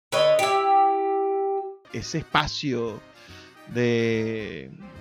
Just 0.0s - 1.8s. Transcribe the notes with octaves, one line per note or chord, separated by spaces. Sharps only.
D3 B4 C#5 D#5
E4 G4